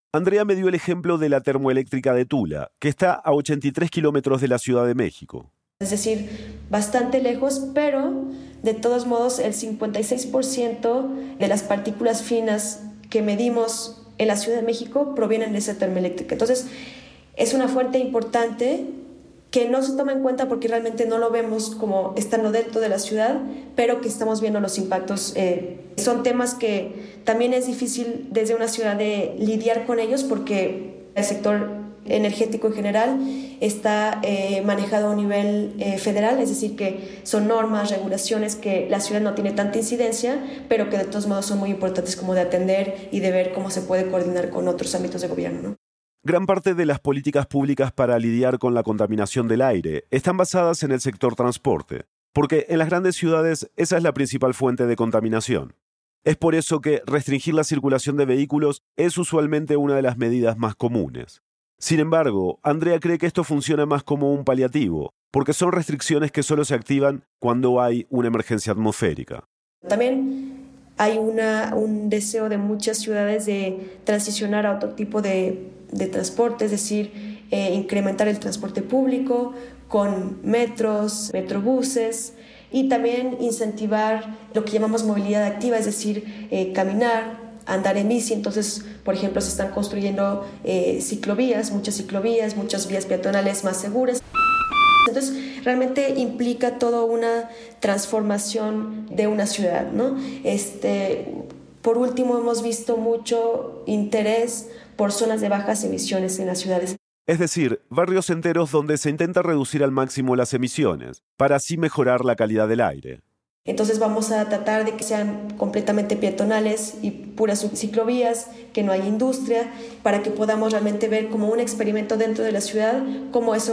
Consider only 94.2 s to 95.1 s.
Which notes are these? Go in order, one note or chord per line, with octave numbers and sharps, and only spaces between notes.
E6
D6